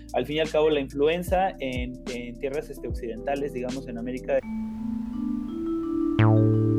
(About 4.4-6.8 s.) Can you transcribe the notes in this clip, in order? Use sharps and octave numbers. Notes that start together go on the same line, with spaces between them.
A3
B3
B3
D4
E4
E4
D4
D4
A2 D4
G4
D4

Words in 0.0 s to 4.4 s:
al fin y al cabo, la influenza en, en tierras este, occidentales, digamos en América